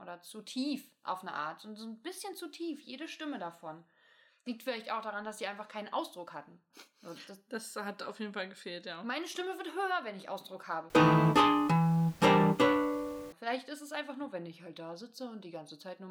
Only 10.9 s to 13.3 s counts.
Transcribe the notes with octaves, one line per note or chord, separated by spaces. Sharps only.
D#3 E3 A3 D#4 E4 B4
D4 G#4 G#5 C6
E3
E3 G3 D4 A#4 C5 D5
D4 B4 C#5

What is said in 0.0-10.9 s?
Oder zu tief auf eine Art. Und so ein bisschen zu tief, jede Stimme davon. Liegt vielleicht auch daran, dass sie einfach keinen Ausdruck hatten. Das, Das hat auf jeden Fall gefehlt, ja. meine Stimme wird höher, wenn ich Ausdruck habe.